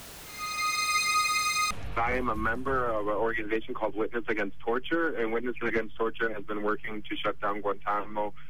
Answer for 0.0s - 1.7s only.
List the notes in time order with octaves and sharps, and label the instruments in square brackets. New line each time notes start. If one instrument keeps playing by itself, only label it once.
[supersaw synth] D#6 C7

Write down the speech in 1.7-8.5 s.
I am a member of an organization called Witness Against Torture, and Witness Against Torture has been working to shut down Guantanamo